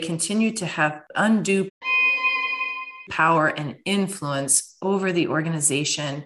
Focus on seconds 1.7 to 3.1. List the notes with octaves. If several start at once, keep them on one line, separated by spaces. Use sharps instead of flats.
C6 D#7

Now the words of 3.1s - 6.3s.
power and influence over the organization